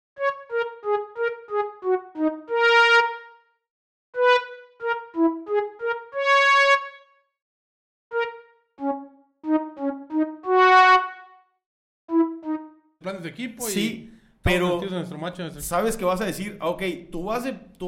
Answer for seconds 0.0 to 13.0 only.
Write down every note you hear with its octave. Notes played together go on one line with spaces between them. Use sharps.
C#5
A#4
G#4
A#4
G#4
F#4
D#4
A#4
B4
A#4
E4
G#4
A#4
C#5
A#4
C#4
D#4
C#4
D#4
F#4
E4
D#4